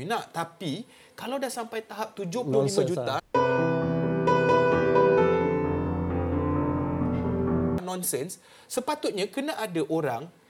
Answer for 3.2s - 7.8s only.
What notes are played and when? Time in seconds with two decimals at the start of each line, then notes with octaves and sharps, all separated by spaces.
3.34 C3 B4
3.58 E3
3.81 E2
4.03 G3
4.27 C3 B4
4.49 E3 B4
4.72 E2 G4
4.95 G3 B4
5.17 F2 A4
5.41 D3
5.64 F1
5.86 F1
6.10 F2
6.32 D3
6.55 F1
6.78 F1
7.01 B2
7.24 G3
7.47 E2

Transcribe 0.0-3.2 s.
you nak. Tapi kalau dah sampai tahap 75 Nonsense juta lah.